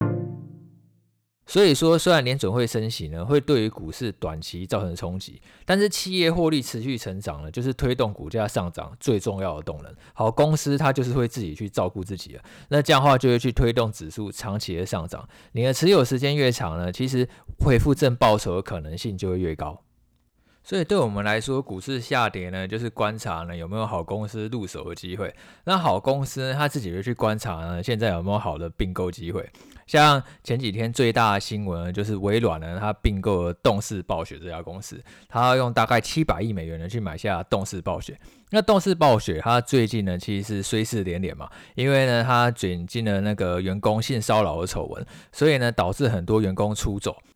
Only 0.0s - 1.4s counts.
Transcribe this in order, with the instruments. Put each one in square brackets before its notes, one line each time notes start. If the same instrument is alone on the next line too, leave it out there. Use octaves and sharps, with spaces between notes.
[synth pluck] A2 C#3 E3 F3 D4 F4